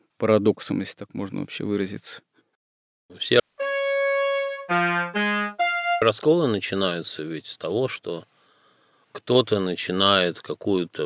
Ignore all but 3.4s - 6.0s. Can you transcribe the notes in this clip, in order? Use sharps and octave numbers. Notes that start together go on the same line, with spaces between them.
C#5
F3
G#3
F5